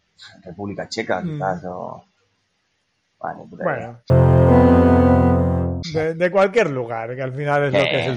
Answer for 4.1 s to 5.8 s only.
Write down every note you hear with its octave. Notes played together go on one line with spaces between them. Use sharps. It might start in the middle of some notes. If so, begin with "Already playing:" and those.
Already playing: F2 C3
B3